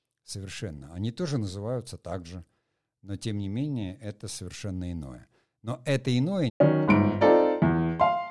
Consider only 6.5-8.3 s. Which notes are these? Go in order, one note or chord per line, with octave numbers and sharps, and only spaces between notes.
D#3 F#3 C#4
G1 G#2 D7
C4 D#4 F4 A4 D5 A#5
E2
F5 C6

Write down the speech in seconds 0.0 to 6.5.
совершенно. Они тоже называются так же, но тем не менее это совершенно иное. Но это иное